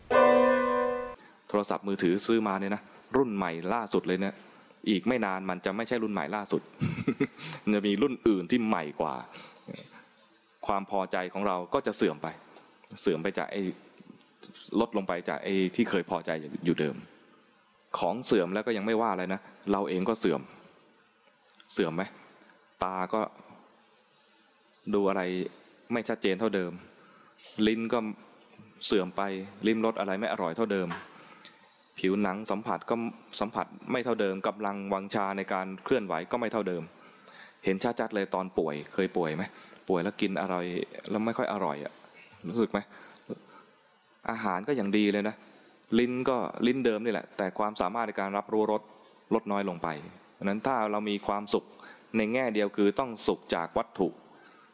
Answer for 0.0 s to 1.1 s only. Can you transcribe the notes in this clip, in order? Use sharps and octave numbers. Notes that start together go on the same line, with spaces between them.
B3 B4 C5 D5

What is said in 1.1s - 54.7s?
โทรศัพท์มือถือซื้อมาเนี่ยนะรุ่นใหม่ล่าสุดเลยเนะี่ยอีกไม่นานมันจะไม่ใช่รุ่นใหม่ล่าสุดจะมีรุ่นอื่นที่ใหม่กว่าความพอใจของเราก็จะเสื่อมไปเสื่อมไปจากไอ้ลดลงไปจากไอ้ที่เคยพอใจอยู่เดิมของเสื่อมแล้วก็ยังไม่ว่าอะไรนะเราเองก็เสื่อมเสื่อมไหมตาก็ดูอะไรไม่ชัดเจนเท่าเดิมลิ้นก็เสื่อมไปลิ้มรสอะไรไม่อร่อยเท่าเดิมผิวหนังสัมผัสก็สัมผัสไม่เท่าเดิมกำลังวังชาในการเคลื่อนไหวก็ไม่เท่าเดิมเห็นชัดๆเลยตอนป่วยเคยป่วยไหมป่วยแล้วกินอร่อยแล้วไม่ค่อยอร่อยอะรู้สึกไหมอาหารก็อย่างดีเลยนะลิ้นก็ลิ้นเดิมนี่แหละ แต่ความสามารถในการรับรู้รสลดน้อยลงไปดังนั้นถ้าเรามีความสุขในแง่เดียวคือต้องสุขจากวัตถุ